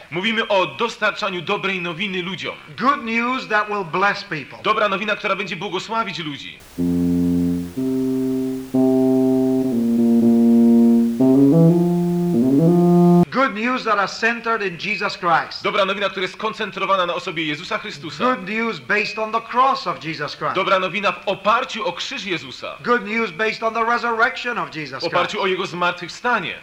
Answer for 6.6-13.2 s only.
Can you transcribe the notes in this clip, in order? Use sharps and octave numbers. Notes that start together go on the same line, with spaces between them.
F2
C3
C3
C3
A#2
A#2
A#2
C3
C#3
E3
F3
A#2
C3
C#3
E3
F3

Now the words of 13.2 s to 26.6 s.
Good news that are centered in Jesus Christ. Dobra nowina, która jest skoncentrowana na osobie Jezusa Chrystusa. Good news based on the cross of Jesus Christ. Dobra nowina w oparciu o krzyż Jezusa. Good news based on the resurrection of Jesus W Christ. oparciu o Jego zmartwychwstanie.